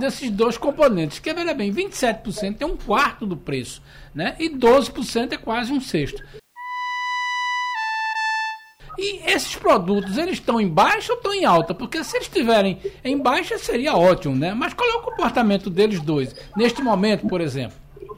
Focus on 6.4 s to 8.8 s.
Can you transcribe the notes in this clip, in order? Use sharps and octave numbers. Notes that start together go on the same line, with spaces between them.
B5
A5
A5